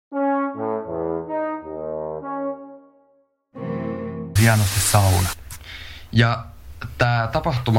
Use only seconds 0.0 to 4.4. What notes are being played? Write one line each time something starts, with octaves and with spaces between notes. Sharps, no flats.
C#4
A2
E2
D#4
D#2
C#4
F#2 C3 E3 A3 C4 A#4 C#6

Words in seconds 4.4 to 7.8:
Hienosti sauna. Ja tämä